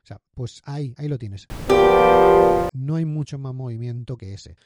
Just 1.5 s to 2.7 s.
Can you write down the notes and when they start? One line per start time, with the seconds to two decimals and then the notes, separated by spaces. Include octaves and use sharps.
1.69 A#2 F3 B3 G4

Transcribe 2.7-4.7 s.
No hay mucho más movimiento que ese.